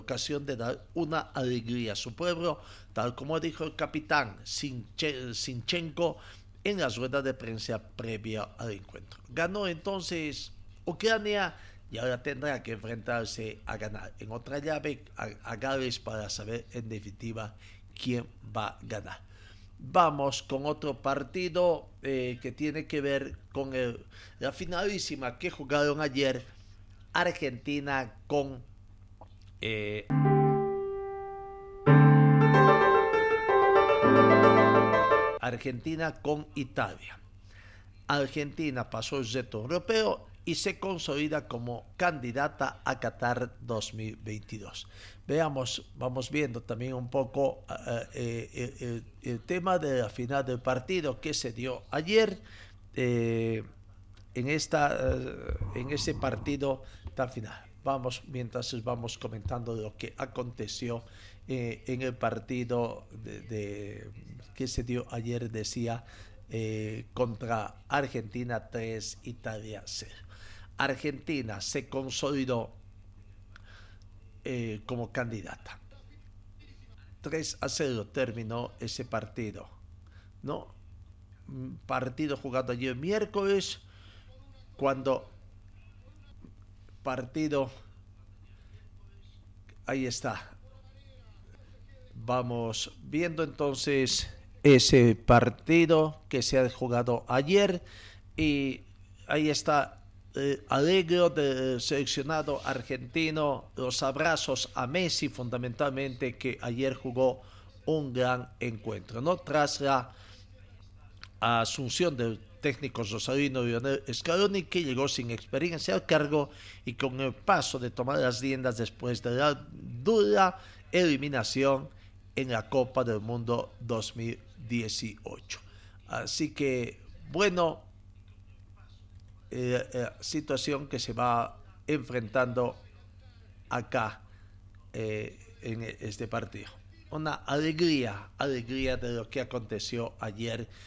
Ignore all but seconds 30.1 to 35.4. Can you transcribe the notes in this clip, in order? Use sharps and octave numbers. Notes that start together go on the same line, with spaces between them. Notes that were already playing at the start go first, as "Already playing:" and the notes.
Already playing: D3 A3 C4
G4
D3 A3 C4 A4
A4
G4 C5
A4 D5
G4 C5
A4
A4
A4
G4 C5
G4 C5
A4 D5
A4 D5
A2 G3 C4 A4 D5
A4 D5
C5 E5
A4 D5
C5 E5
A4 D5
C5 E5
A4 D5